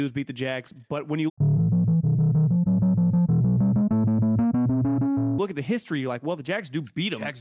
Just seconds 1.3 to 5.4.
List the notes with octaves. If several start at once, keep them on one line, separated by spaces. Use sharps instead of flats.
A2 D3
E3
F3
E3
B2 D#3
D#3
D#3
F3
A2 F#3
F#3
F3
F3
B2 E3
F#3
G3
G#3
A2 A3
A3
A3
A#3
B2 B3
C4
C#4
C#4
A#2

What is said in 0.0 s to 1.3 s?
is beat the Jags? But when you